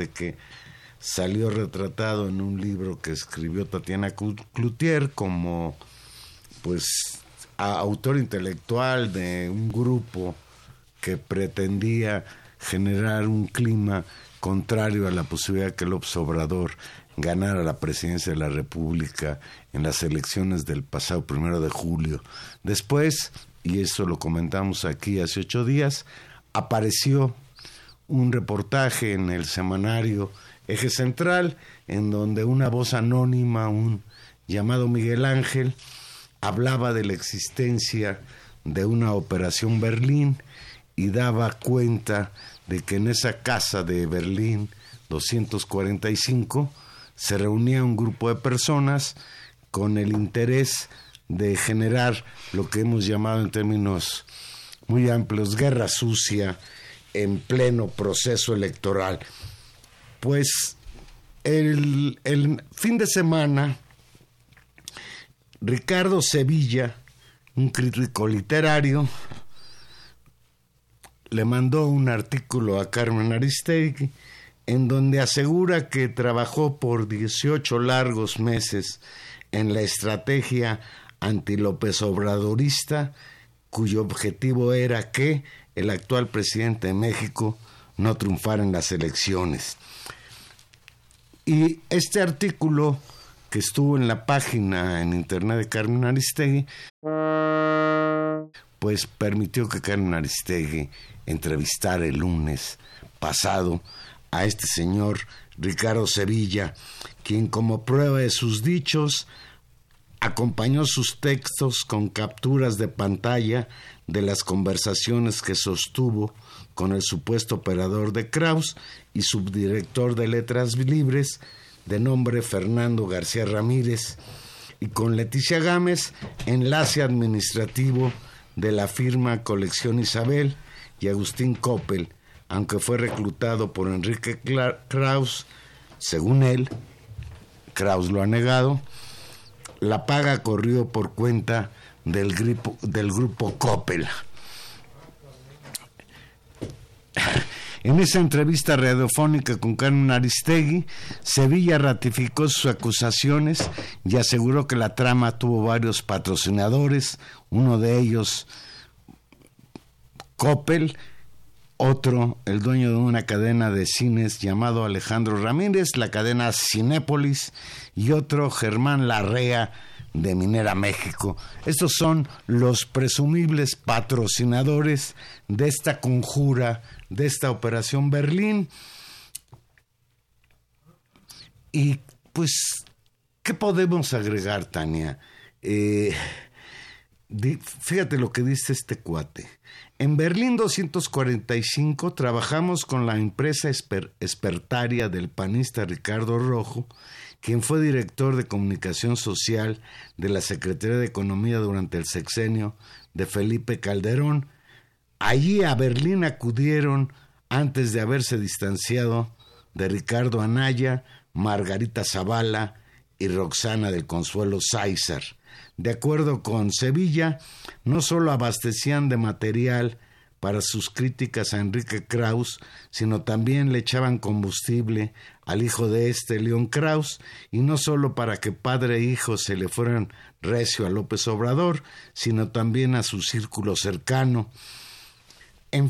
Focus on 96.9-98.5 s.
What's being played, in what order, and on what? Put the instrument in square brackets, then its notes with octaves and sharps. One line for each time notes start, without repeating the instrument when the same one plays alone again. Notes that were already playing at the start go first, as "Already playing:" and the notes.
[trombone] D#3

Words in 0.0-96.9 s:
de que salió retratado en un libro que escribió Tatiana Cloutier como, pues, autor intelectual de un grupo que pretendía generar un clima contrario a la posibilidad que el Obrador ganara la presidencia de la República en las elecciones del pasado primero de julio. Después, y eso lo comentamos aquí hace ocho días, apareció un reportaje en el semanario Eje Central, en donde una voz anónima, un llamado Miguel Ángel, hablaba de la existencia de una operación Berlín y daba cuenta de que en esa casa de Berlín 245 se reunía un grupo de personas con el interés de generar lo que hemos llamado en términos muy amplios guerra sucia en pleno proceso electoral. Pues el, el fin de semana, Ricardo Sevilla, un crítico literario, le mandó un artículo a Carmen Aristegui en donde asegura que trabajó por 18 largos meses en la estrategia anti-López Obradorista, cuyo objetivo era que el actual presidente de México no triunfara en las elecciones. Y este artículo que estuvo en la página en internet de Carmen Aristegui,